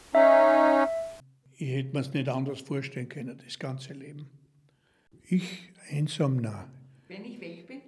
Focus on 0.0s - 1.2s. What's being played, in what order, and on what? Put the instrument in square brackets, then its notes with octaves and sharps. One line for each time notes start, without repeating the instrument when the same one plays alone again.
[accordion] C#4 D#4 [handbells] E5